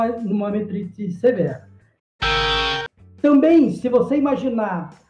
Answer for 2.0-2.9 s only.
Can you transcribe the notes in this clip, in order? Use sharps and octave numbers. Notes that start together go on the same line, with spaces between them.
G#1 C#3 A#4 G5 E6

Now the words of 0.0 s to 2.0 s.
uma metrite severa.